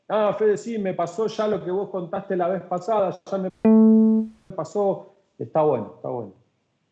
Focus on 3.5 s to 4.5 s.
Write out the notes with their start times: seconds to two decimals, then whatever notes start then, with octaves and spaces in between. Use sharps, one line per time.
3.65 A3